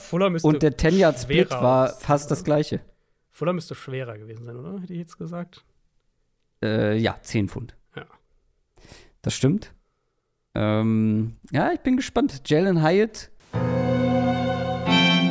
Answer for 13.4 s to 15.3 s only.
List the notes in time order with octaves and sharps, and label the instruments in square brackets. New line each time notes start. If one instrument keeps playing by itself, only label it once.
[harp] F1 B2 G#4 [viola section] B3 C5 F#5
[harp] F3 F#3 [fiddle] A3 G5 [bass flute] C4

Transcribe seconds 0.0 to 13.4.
Fuller müsste Und der 10-Yard-Split schwerer war fast das gleiche. Fuller müsste schwerer gewesen sein, oder? Hätte ich jetzt gesagt. Äh, ja, 10 Pfund. Das stimmt. Ähm, ja, ich bin gespannt. Jalen Hyatt,